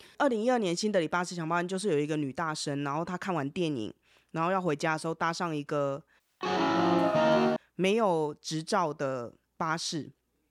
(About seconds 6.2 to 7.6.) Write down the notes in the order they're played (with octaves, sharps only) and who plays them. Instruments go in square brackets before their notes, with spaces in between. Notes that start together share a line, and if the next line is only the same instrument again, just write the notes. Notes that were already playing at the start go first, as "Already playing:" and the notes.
[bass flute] F#3 [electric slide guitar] F#4 G#4 F#5
[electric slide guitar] C#4 E4
[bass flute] F3
D#5
[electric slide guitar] D#3 A#3 D#4
[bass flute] F#4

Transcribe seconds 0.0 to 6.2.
二零一二年新德里巴士强暴案就是有一个女大生，然后她看完电影。然后要回家的时候，搭上一个